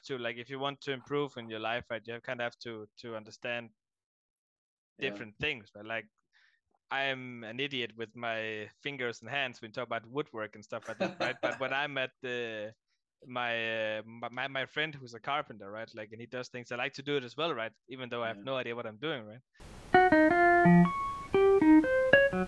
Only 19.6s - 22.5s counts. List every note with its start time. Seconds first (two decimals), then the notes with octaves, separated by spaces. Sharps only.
19.94 F#4
20.12 D#4
20.31 F4
20.65 F3
20.85 C#6
21.34 G4
21.62 D#4
21.84 C5
22.13 C#5
22.33 F#3